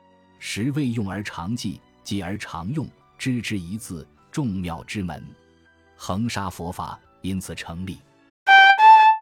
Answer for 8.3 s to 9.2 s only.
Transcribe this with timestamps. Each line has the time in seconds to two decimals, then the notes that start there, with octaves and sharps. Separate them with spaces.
8.48 G5
8.80 A5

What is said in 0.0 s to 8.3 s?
时未用而常记，记而常用。知之一字，众妙之门。恒沙佛法因此成立。